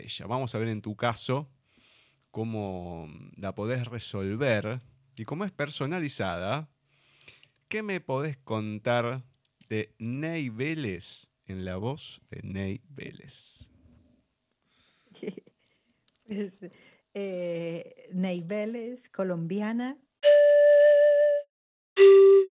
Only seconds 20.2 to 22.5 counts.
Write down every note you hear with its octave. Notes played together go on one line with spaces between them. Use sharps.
D5
G4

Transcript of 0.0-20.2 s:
ella. Vamos a ver en tu caso cómo la podés resolver y cómo es personalizada, ¿Qué me podés contar de Ney Vélez en la voz de Ney Vélez? Pues, eh, Ney Vélez, colombiana,